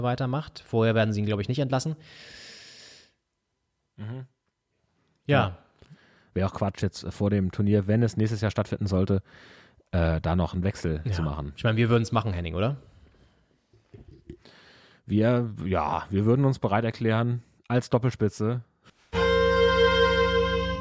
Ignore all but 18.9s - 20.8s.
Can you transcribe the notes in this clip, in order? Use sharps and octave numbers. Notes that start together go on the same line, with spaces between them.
C2 F#2 F3 A#4 C5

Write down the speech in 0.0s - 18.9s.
weitermacht. Vorher werden sie ihn, glaube ich, nicht entlassen. Ja, Wäre auch Quatsch jetzt vor dem Turnier, wenn es nächstes Jahr stattfinden sollte, äh, da noch einen Wechsel zu machen. ich meine, wir würden es machen, Henning, oder? Wir, ja, wir würden uns bereit erklären, als Doppelspitze